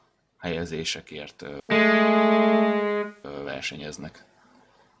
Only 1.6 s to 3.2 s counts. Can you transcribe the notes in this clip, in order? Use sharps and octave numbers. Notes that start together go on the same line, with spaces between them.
G#3 A3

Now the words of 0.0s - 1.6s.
helyezésekért